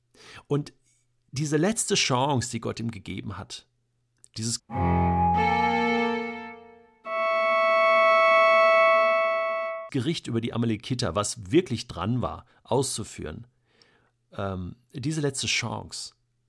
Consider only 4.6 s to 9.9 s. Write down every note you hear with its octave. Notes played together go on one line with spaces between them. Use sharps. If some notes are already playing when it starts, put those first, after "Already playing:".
F2 C3 G#5
A#3 A4
E5 C#6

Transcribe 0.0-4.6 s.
Und diese letzte Chance, die Gott ihm gegeben hat, dieses